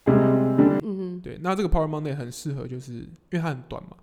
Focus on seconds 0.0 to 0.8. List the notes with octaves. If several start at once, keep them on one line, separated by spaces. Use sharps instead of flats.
C3 G3 G#3 G#4
D3 G3 D4